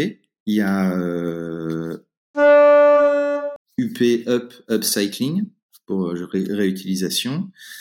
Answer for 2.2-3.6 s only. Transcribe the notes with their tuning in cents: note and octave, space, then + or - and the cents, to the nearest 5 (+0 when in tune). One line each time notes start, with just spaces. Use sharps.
D4 -10
D4 -35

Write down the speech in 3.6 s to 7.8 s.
UP Up Upcycling pour euh, réutilisation.